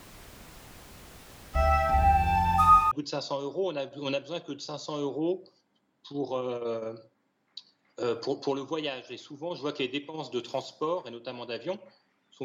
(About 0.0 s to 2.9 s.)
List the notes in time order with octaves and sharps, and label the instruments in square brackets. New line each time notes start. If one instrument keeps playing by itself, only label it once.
[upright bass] D2 [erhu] E5 [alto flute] G5
[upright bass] F1 D2 [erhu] A5
[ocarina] D#6